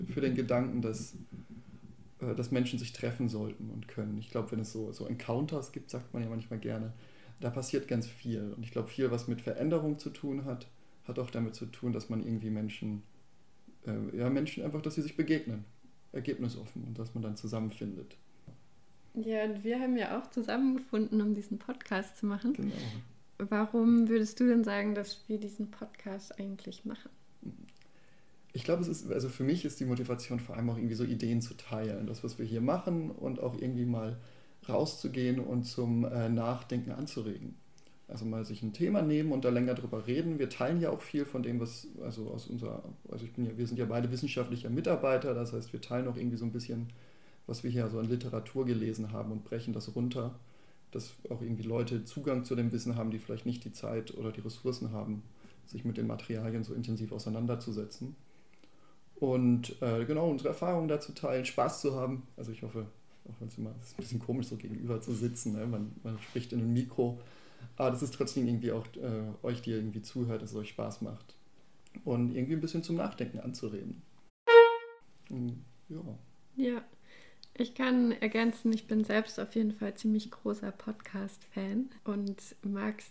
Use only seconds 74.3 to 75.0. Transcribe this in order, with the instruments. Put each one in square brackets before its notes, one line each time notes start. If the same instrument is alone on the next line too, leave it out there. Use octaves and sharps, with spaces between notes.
[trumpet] A#4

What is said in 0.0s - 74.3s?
für den Gedanken, dass, äh, dass Menschen sich treffen sollten und können. Ich glaube, wenn es so, so Encounters gibt, sagt man ja manchmal gerne, da passiert ganz viel. Und ich glaube, viel, was mit Veränderung zu tun hat, hat auch damit zu tun, dass man irgendwie Menschen äh, ja, Menschen einfach, dass sie sich begegnen, ergebnisoffen und dass man dann zusammenfindet. Ja, und wir haben ja auch zusammengefunden, um diesen Podcast zu machen. Genau. Warum würdest du denn sagen, dass wir diesen Podcast eigentlich machen? Ich glaube, es ist, also für mich ist die Motivation vor allem auch irgendwie so Ideen zu teilen. Das, was wir hier machen und auch irgendwie mal rauszugehen und zum äh, Nachdenken anzuregen. Also mal sich ein Thema nehmen und da länger drüber reden. Wir teilen ja auch viel von dem, was, also aus unserer, also ich bin ja, wir sind ja beide wissenschaftliche Mitarbeiter, das heißt, wir teilen auch irgendwie so ein bisschen, was wir hier so an Literatur gelesen haben und brechen das runter, dass auch irgendwie Leute Zugang zu dem Wissen haben, die vielleicht nicht die Zeit oder die Ressourcen haben, sich mit den Materialien so intensiv auseinanderzusetzen. Und äh, genau, unsere Erfahrungen dazu teilen, Spaß zu haben. Also ich hoffe, auch wenn es immer ist ein bisschen komisch so gegenüber zu sitzen, ne? man, man spricht in ein Mikro aber das ist trotzdem irgendwie auch äh, euch, die irgendwie zuhört, dass es euch Spaß macht. Und irgendwie ein bisschen zum Nachdenken anzureden.